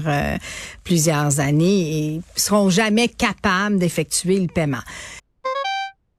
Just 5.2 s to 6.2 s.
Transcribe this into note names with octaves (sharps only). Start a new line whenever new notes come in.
C5
C#5
G5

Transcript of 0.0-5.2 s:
euh, plusieurs années et seront jamais capables d'effectuer le paiement.